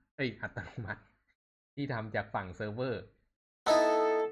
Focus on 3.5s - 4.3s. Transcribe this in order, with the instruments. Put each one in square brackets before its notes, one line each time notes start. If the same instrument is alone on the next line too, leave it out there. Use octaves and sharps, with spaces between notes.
[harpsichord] B3 D#4 E4 [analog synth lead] A4